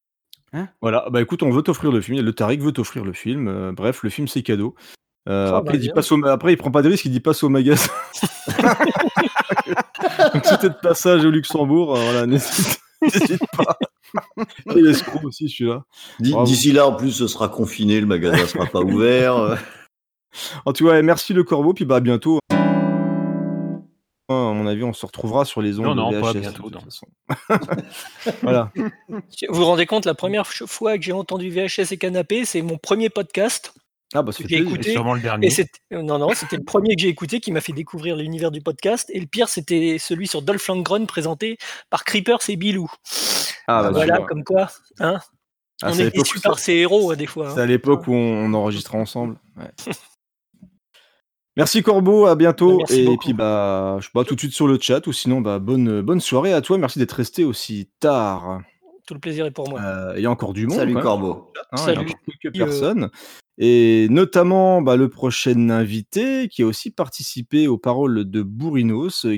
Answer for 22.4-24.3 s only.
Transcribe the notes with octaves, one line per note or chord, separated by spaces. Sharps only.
E3 G3 C#4 D4